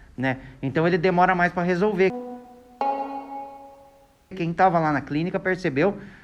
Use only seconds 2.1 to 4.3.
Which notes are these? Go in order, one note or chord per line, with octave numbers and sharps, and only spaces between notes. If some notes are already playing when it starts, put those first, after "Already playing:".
Already playing: B3
C#4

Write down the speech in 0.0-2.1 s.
né? Então ele demora mais para resolver.